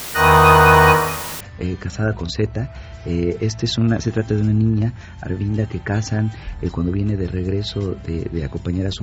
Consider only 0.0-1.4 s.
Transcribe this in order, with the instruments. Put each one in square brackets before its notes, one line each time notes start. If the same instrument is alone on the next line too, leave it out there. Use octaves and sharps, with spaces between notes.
[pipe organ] E2 D#3 D#6 F#6 A#6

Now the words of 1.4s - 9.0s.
eh, casada con Z. Eh, este es una, se trata de una niña, Arvinda, que casan eh, cuando viene de regreso de, de acompañar a su